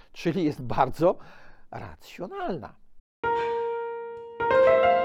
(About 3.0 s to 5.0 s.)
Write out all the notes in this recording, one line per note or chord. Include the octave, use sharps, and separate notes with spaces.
A#4
A#4
C5
E5
F5